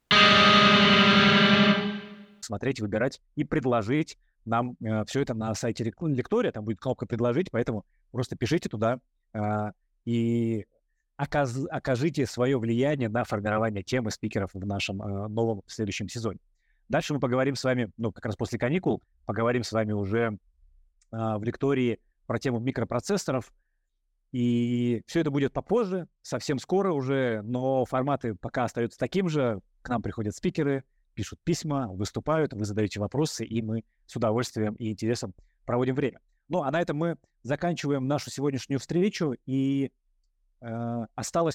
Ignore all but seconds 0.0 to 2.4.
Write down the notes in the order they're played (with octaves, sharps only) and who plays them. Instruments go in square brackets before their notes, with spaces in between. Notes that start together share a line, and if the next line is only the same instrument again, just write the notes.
[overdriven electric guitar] G3 G#3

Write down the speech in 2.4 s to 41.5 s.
смотреть, выбирать и предложить нам э, все это на сайте Лектория. Там будет кнопка «Предложить», поэтому просто пишите туда и оказ, окажите свое влияние на формирование темы спикеров в нашем э, новом следующем сезоне. Дальше мы поговорим с вами, ну, как раз после каникул, поговорим с вами уже а, в лектории про тему микропроцессоров. И все это будет попозже, совсем скоро уже, но форматы пока остаются таким же. К нам приходят спикеры, пишут письма, выступают, вы задаете вопросы, и мы с удовольствием и интересом проводим время. Ну, а на этом мы заканчиваем нашу сегодняшнюю встречу, и э, осталось